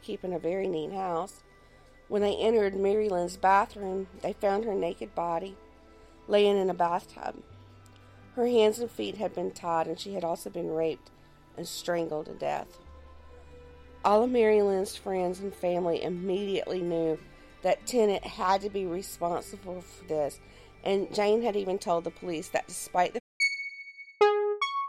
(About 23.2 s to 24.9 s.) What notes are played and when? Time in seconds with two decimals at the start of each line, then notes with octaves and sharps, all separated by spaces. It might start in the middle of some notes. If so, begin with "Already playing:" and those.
23.40 C#7
24.21 G#4
24.61 C#6